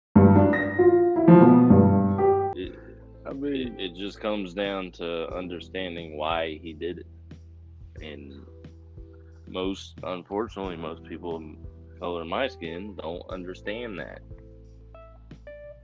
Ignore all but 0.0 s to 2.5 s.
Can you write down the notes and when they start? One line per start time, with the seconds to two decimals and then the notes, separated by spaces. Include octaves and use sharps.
0.16 G2
0.35 D4
0.53 A#6
0.79 F4
1.16 E4
1.28 F3
1.41 B2
1.70 G2
2.18 G4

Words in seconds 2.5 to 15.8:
It, I mean, it, it just comes down to understanding why he did it. And most, unfortunately, most people color my skin don't understand that.